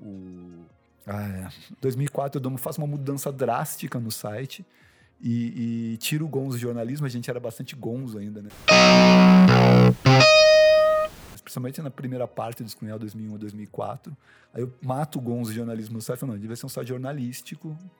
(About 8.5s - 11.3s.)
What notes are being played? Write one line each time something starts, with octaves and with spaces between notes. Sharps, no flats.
F#3 D#5
B1
C3
D#5